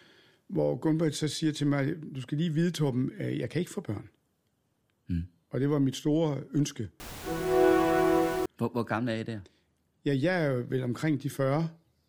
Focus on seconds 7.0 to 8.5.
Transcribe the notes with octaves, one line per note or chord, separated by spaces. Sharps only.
E3 F#4